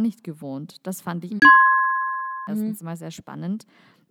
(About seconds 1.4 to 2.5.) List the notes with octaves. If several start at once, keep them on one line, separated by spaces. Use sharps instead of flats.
C6 G#6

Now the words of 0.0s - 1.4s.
nicht gewohnt. Das fand ich mhm.